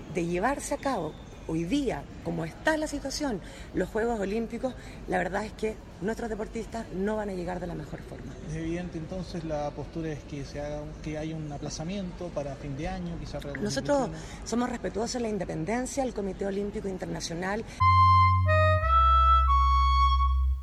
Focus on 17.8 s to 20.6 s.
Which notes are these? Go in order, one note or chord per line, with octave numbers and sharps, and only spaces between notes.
F#2 C6
D#5
C2 E5
C#6